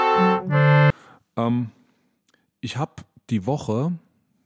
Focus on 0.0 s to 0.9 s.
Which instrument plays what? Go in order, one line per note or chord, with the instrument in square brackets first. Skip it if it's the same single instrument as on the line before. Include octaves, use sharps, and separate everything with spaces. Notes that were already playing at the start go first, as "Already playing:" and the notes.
Already playing: [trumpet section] C4 F#4 A4
[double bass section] F#3
[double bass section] D3 [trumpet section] D4 A4 C5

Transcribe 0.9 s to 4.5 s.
Ähm, ich habe die Woche,